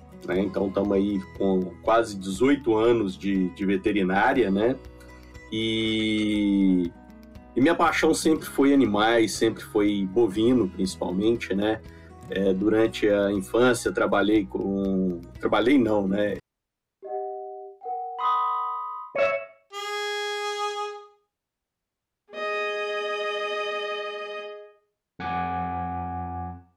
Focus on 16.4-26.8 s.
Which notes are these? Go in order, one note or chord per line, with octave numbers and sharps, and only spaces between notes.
G4 D#5 F#5
A#4 F#5 G5
B5 C6 D#6
C#5 E5 D#7
G#4
G#4 D#5
F2 F#5 G#5 D6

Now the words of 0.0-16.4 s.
Né? Então estamos aí com quase 18 anos de, de veterinária, né? E, e minha paixão sempre foi animais, sempre foi bovino, principalmente, né? É, durante a infância trabalhei com. Trabalhei não, né?